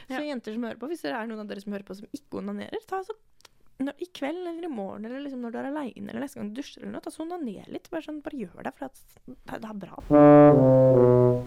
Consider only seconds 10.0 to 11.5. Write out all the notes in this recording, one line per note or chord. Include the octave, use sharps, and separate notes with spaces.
D3
C3
B2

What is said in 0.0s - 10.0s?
Så Ja. jenter som hører på, hvis det er noen av dere som hører på som ikke onanerer, ta så når, i kveld eller i morgen eller liksom når du er aleine eller neste gang du dusjer eller noe, ta så onaner litt. Bare, sånn, bare gjør det, for at det, det er bra.